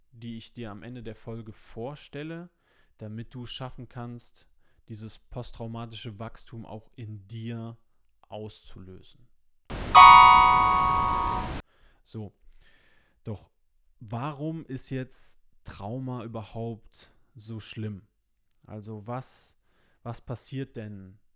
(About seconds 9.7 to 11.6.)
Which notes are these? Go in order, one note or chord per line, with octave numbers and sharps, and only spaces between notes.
F#5 A#5 B5 C#6 D#6